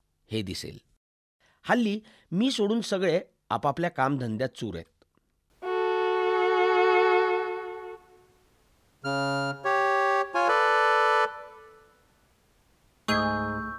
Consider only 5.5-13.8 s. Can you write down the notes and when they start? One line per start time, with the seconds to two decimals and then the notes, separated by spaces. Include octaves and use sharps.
5.64 F#4 A4
9.04 C#3 F6
9.65 G4 C#5
10.34 F4 C#5 G#5
10.48 A4 B4 D5
13.08 C#2 G#2 A3 G#4 C#6 E6 G6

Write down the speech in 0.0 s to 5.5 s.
हे दिसेल. हल्ली मी सोडून सगळे आपापल्या कामधंद्यात चूर आहेत.